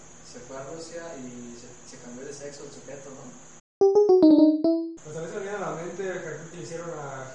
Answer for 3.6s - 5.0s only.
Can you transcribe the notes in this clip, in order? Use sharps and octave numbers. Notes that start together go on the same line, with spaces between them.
G4
G#4
F#4
D#4
D4
D#4
E4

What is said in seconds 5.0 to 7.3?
Pues a mí se me viene a la mente el hackeo que le hicieron a